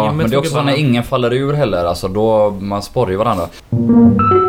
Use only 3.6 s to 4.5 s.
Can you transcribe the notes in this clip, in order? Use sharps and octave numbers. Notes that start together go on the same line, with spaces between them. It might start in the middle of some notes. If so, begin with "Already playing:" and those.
A#2
A#3
G2
E6
F#4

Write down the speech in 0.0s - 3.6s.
gymmet men det är också så när ingen faller ur heller. Alltså då, man sporrar ju varandra.